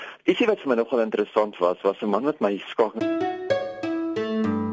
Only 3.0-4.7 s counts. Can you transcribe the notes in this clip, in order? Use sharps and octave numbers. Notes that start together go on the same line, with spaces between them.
E4
F#4
C#5
E4
A3
G2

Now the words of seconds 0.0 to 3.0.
Ietsie wat vir my nogal interessant was, was 'n man wat my skakel